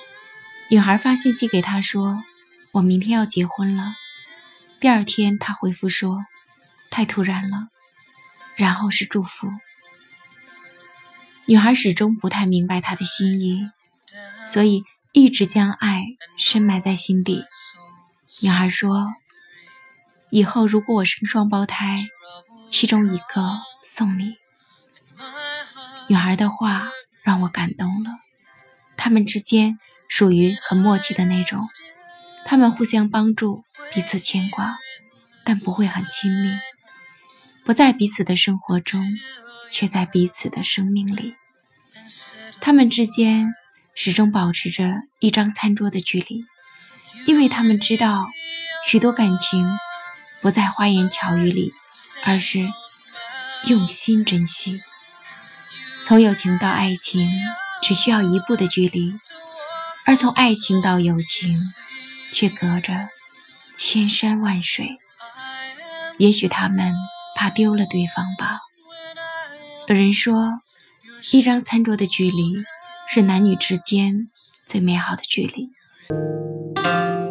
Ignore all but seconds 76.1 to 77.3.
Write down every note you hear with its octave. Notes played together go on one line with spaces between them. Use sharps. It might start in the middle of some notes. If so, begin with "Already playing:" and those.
Already playing: A2 D#3 F3
G4
F3 F4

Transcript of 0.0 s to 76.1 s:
女孩发信息给他说：“我明天要结婚了。”第二天他回复说：“太突然了。”然后是祝福。女孩始终不太明白他的心意，所以一直将爱深埋在心底。女孩说：“以后如果我生双胞胎。”其中一个送你。女孩的话让我感动了。他们之间属于很默契的那种，他们互相帮助，彼此牵挂，但不会很亲密。不在彼此的生活中，却在彼此的生命里。他们之间始终保持着一张餐桌的距离，因为他们知道许多感情。不在花言巧语里，而是用心珍惜。从友情到爱情，只需要一步的距离；而从爱情到友情，却隔着千山万水。也许他们怕丢了对方吧。有人说，一张餐桌的距离是男女之间最美好的距离，